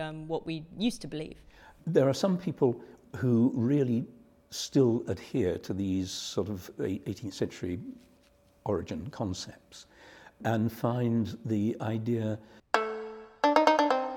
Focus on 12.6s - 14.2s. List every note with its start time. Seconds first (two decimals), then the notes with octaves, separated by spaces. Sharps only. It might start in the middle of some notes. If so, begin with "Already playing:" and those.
12.74 A3
13.44 D4
13.56 D#4
13.67 D#4
13.79 D4
13.90 C4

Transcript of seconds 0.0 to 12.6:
um, what we used to believe? There are some people who really still adhere to these sort of 18th century origin concepts and find the idea,